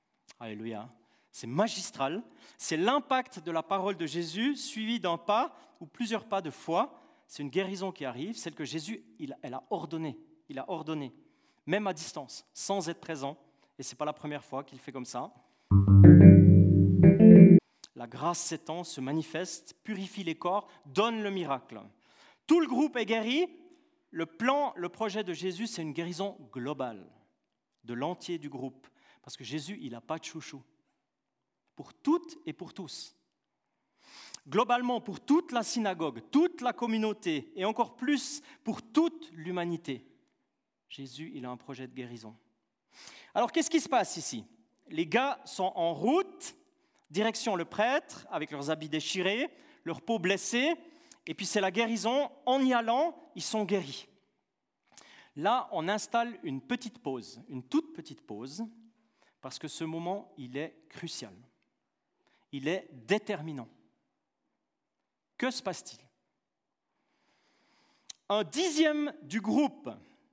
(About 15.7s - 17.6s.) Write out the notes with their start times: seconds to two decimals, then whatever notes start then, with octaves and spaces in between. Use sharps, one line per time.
15.71 G2
15.88 G2
16.04 D3 F3
16.21 E3 G3
17.03 E3 G3
17.20 F3 A3
17.31 F3
17.36 E3 G3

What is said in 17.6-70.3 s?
La grâce s'étend, se manifeste, purifie les corps, donne le miracle. Tout le groupe est guéri. Le plan, le projet de Jésus, c'est une guérison globale de l'entier du groupe. Parce que Jésus, il n'a pas de chouchou. Pour toutes et pour tous. Globalement, pour toute la synagogue, toute la communauté, et encore plus pour toute l'humanité. Jésus, il a un projet de guérison. Alors qu'est-ce qui se passe ici? Les gars sont en route, direction le prêtre, avec leurs habits déchirés, leur peau blessée, et puis c'est la guérison. En y allant, ils sont guéris. Là, on installe une petite pause, une toute petite pause, parce que ce moment, il est crucial. Il est déterminant. Que se passe-t-il? Un dixième du groupe